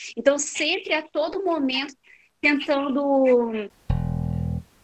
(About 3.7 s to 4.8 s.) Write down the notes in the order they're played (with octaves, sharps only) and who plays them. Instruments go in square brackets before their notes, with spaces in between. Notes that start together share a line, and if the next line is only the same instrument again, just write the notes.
[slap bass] E1